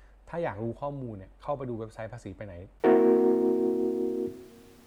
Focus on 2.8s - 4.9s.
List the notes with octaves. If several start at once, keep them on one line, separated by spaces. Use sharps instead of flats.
A#3 C4 E4 F#4 A#4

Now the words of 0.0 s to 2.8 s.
ถ้าอยากรู้ข้อมูลเนี่ยเข้าไปดูเว็บไซต์ภาษีไปไหน